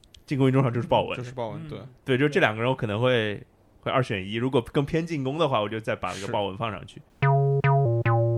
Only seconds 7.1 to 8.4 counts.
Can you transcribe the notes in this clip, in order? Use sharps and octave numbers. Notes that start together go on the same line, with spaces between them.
C#3
C#3
A#2
A#2